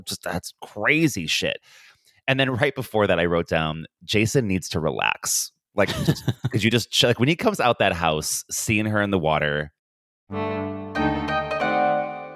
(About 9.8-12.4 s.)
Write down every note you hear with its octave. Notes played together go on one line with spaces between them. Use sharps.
G2 D3 A3
D#2 D3 A3 D#4 A4 D#5 G5
D#5 G5
D#5
D#3 A3 C4 G4 D5 F#5